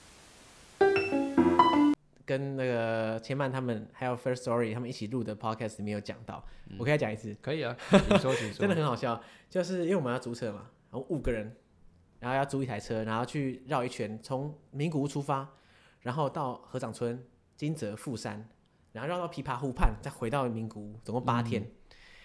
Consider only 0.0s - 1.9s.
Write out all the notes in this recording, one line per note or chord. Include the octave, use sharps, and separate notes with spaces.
G4
E7
C#4
F2
B5
D4